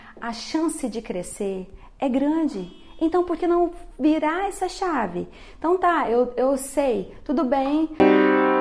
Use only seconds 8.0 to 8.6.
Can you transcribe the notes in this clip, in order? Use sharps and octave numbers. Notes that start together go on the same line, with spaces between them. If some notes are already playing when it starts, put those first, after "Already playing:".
Already playing: G3 C4 D#4 F#4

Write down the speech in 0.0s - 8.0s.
a chance de crescer é grande. Então, por que não virar essa chave? Então, tá, eu, eu sei, tudo bem,